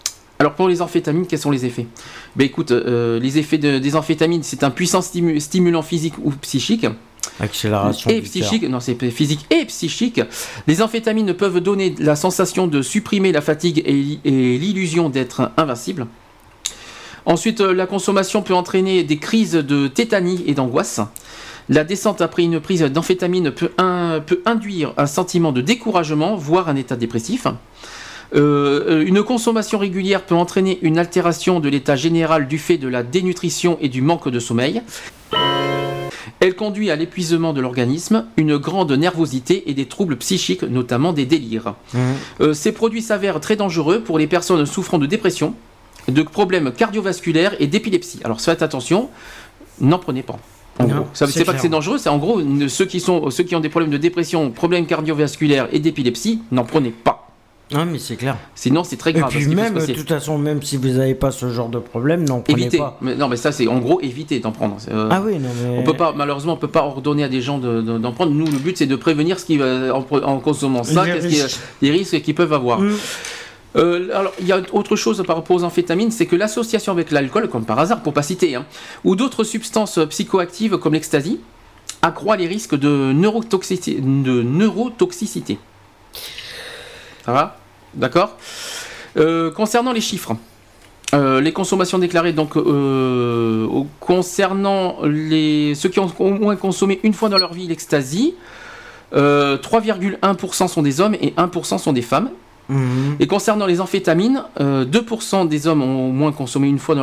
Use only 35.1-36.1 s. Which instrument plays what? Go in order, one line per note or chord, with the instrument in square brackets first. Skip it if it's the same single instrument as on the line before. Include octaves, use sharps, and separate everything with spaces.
[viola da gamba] C#3 F4 C5 [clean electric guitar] A4 D#5 B5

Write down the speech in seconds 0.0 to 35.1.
Alors pour les amphétamines, quels sont les effets? Ben écoute, euh, les effets de- des amphétamines, c'est un puissant stimu- stimulant physique ou psychique. Accélération et psychique, non c'est physique et psychique. Les amphétamines peuvent donner la sensation de supprimer la fatigue et, li- et l'illusion d'être invincible. Ensuite, euh, la consommation peut entraîner des crises de tétanie et d'angoisse. La descente après une prise d'amphétamine peut, un- peut induire un sentiment de découragement, voire un état dépressif. Euh, une consommation régulière peut entraîner une altération de l'état général du fait de la dénutrition et du manque de sommeil.